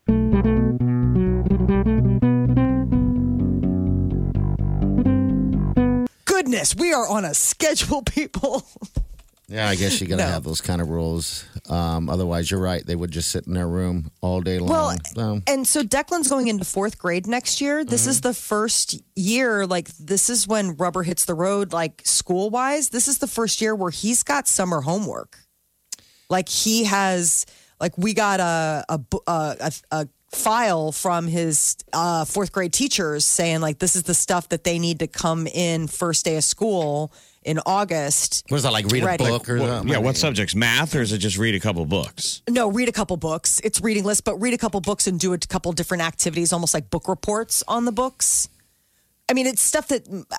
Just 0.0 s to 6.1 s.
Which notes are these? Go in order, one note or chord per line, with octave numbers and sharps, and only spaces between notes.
B1 A3
B1 G3
A3
B2
B2
B1
F#3
B1
F#3
B1 G3
F#3
G3
B1
A3
B2
G3
B2 B3
B1 B3
C4
B1
F#1 B3
F#1
F#2
F#2
F#1
F#1
G1
G1
G2
B3
G2 C4
G1
G1
G1 B3